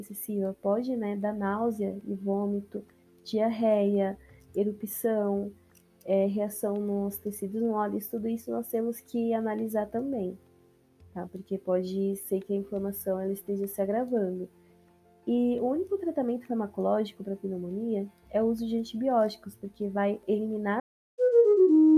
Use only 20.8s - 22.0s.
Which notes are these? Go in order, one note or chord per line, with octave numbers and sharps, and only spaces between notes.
B4
A#4
G#4
F#4
D#4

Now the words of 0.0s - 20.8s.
excessiva pode né, dar náusea e vômito, diarreia, erupção, é, reação nos tecidos moles, tudo isso nós temos que analisar também, tá? Porque pode ser que a inflamação ela esteja se agravando. E o único tratamento farmacológico para pneumonia é o uso de antibióticos, porque vai eliminar